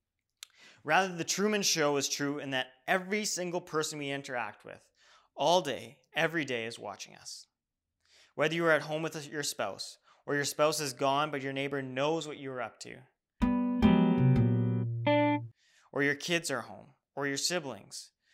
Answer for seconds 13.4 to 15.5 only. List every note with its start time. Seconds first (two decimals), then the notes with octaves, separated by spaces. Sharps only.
13.42 G3 B3
13.82 F3 F#3 G#3 B3 G4
14.18 C3
14.36 A#2
15.07 D4 D5